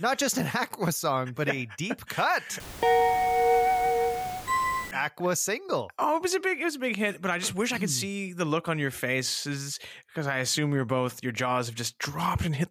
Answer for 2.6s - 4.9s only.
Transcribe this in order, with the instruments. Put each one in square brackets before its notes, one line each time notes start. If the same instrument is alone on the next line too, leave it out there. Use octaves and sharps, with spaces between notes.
[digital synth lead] A#4 [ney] F#5
[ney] C6 [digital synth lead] B6